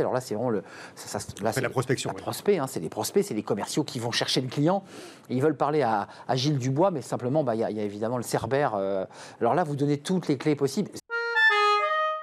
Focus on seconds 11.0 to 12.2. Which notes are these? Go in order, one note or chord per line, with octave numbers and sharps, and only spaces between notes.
A#4
A5
G#4
D#5